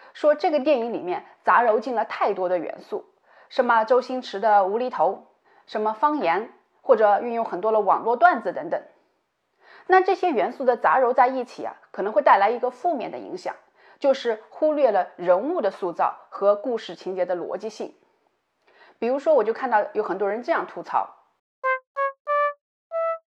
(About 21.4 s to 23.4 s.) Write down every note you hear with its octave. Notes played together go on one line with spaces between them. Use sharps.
C5
C#5
D5
E5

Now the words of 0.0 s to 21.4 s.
说，这个电影里面杂糅进了太多的元素，什么周星驰的无厘头，什么方言，或者运用很多的网络段子等等。那这些元素的杂糅在一起啊，可能会带来一个负面的影响。就是忽略了人物的塑造和故事情节的逻辑性。比如说，我就看到有很多人这样吐槽：